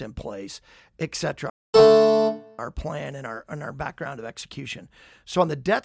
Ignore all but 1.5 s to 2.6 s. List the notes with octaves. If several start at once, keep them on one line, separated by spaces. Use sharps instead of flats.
D3 A3 A4